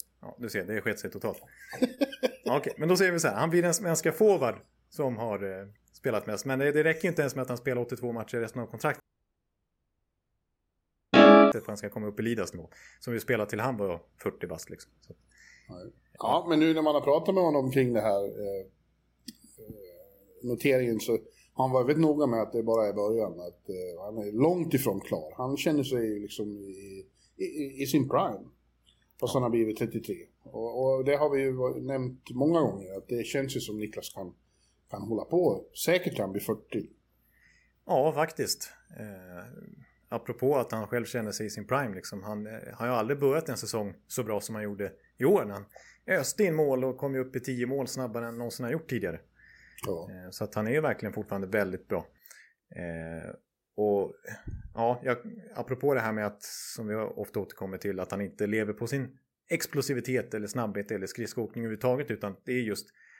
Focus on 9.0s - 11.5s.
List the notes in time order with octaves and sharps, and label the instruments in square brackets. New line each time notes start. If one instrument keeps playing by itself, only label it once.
[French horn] G#3 [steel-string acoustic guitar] C#4 E4 D5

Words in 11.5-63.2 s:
för att han ska komma upp i Lidas nivå. Som vi spelade till han var 40 bast liksom. Så. Ja, men nu när man har pratat med honom kring det här eh, eh noteringen så har han varit väldigt noga med att det bara är början. Att eh, han är långt ifrån klar. Han känner sig liksom i, i, i sin prime. Fast ja. han har blivit 33. Och, och, det har vi ju nämnt många gånger. Att det känns ju som Niklas kan, kan hålla på. Säkert kan han bli 40. Ja, faktiskt. Eh, apropå att han själv känner sig i sin prime. Liksom. Han eh, har ju aldrig börjat en säsong så bra som han gjorde i år. När han öste in mål och kom ju upp i tio mål snabbare än någonsin har gjort tidigare. Ja. Eh, så att han är ju verkligen fortfarande väldigt bra. Eh, och ja, jag, apropå det här med att, som vi ofta återkommer till, att han inte lever på sin explosivitet eller snabbhet eller skridskoåkning överhuvudtaget, utan det är just